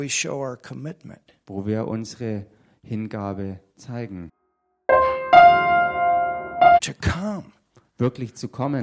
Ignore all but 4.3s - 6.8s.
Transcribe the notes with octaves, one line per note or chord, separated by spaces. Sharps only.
C5
F5
F5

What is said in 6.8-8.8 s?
to come wirklich zu kommen